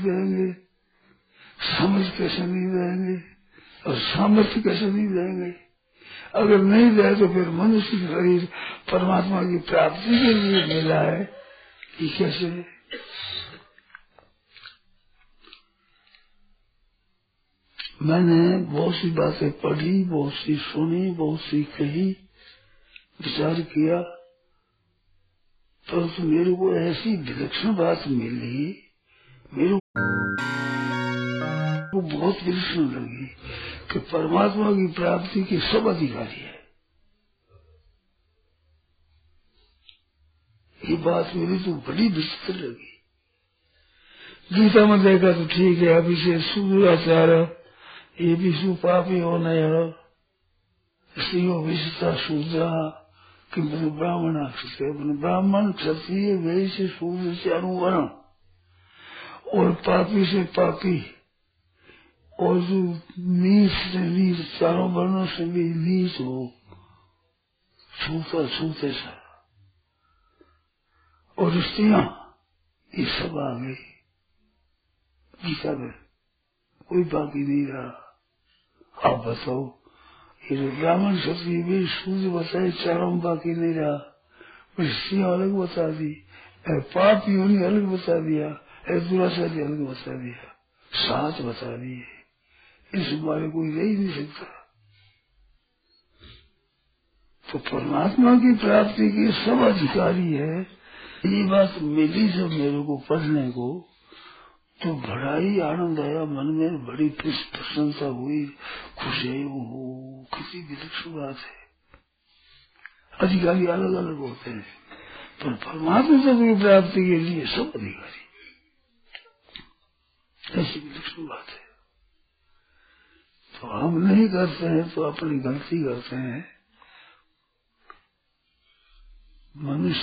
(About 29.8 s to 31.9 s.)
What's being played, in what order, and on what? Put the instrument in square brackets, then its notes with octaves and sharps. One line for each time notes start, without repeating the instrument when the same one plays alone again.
[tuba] G2 [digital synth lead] A#2 [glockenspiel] F6 G6
[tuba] B2 [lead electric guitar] C#4 B5 [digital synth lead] A#5
[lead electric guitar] C#5
[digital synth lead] D#3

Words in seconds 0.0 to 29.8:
रहेंगे, समझ कैसे नहीं रहेंगे, और सामर्थ्य कैसे नहीं रहेंगे। अगर नहीं रहे तो फिर मनुष्य शरीर परमात्मा की प्राप्ति के लिए मिला है, कि कैसे? मैंने बहुत सी बातें पढ़ी, बहुत सी सुनी, बहुत सी कही, विचार किया। परंतु तो मेरे को ऐसी विलक्षण बात मिली, मेरे